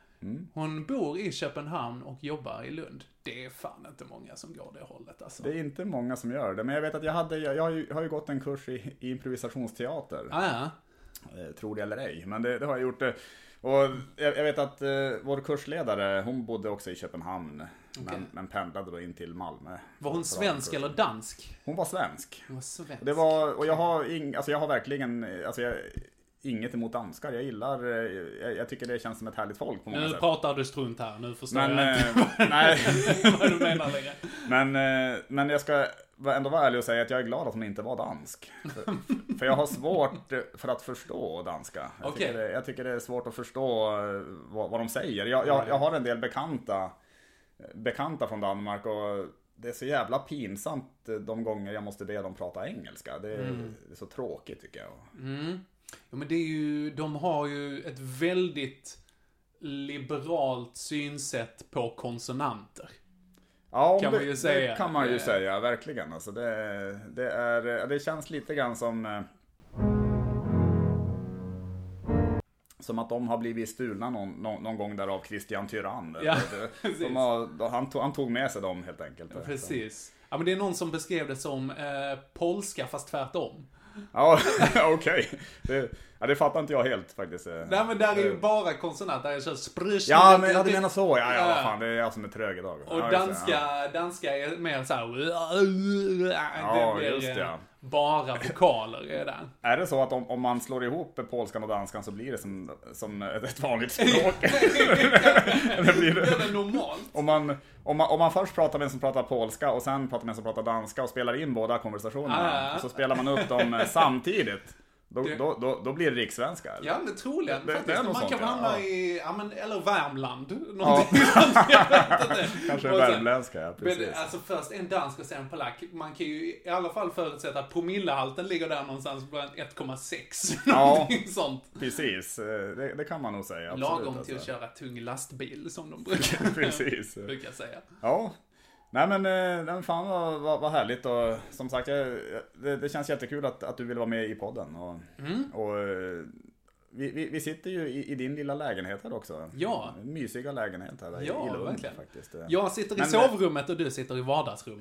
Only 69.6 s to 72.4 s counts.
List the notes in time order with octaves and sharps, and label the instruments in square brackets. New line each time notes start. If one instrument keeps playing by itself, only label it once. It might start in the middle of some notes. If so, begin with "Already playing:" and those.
[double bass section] G#1 C#2 B2 G#3
F#2 B2 E3 G#3
F#2
G1 E2 A2 D3 A#3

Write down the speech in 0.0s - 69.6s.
Mm. Hon bor i Köpenhamn och jobbar i Lund. Det är fan inte många som går det hållet alltså. Det är inte många som gör det, men jag vet att jag, hade, jag, jag har, ju, har ju gått en kurs i, i improvisationsteater. Ah, ja. Eh, tror det eller ej, men det, det har jag gjort. eh, Och jag, jag vet att eh, vår kursledare, hon bodde också i Köpenhamn. Okej. Men, men pendlade då in till Malmö. Var hon svensk eller dansk? Hon var svensk. Hon var svensk. Det var, och jag har, ing, alltså jag har verkligen, eh, alltså jag, inget emot danskar. Jag gillar, eh, jag, jag tycker det känns som ett härligt folk på många Nu sätt. pratar du strunt här, nu förstår Men, jag inte eh, nej. vad du menar längre. Men, eh, men jag ska ändå vara ärlig och säga att jag är glad att hon inte var dansk. För, för jag har svårt för att förstå danska. Jag, Okej. tycker, det, jag tycker det är svårt att förstå vad, vad de säger. Jag, jag, jag har en del bekanta, bekanta från Danmark och det är så jävla pinsamt de gånger jag måste be dem prata engelska. Det är, är så tråkigt tycker jag. Mm. Ja, men det är ju, de har ju ett väldigt liberalt synsätt på konsonanter. Ja, Kan det, man ju säga. det kan man ju Eh. säga, verkligen. Alltså det, det, är, det känns lite grann som, eh,